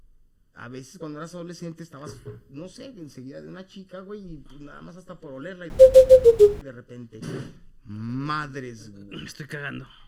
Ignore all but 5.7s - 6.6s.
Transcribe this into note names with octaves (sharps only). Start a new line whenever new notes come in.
C5
C5
C5
A#4
G#4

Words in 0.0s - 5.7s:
A veces cuando eras adolescente estabas, no sé, enseguida de una chica, güey, y pues nada más hasta por olerla y